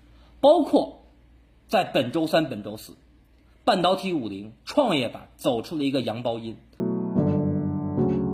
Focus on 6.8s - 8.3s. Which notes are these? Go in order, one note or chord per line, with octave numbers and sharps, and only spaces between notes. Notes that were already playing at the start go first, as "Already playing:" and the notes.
Already playing: B2 F#3 A3 E4
G1 F#2 D3
D2 C#3 F#3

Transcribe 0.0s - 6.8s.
包括在本周三、本周四，半导体五零创业板走出了一个阳包阴。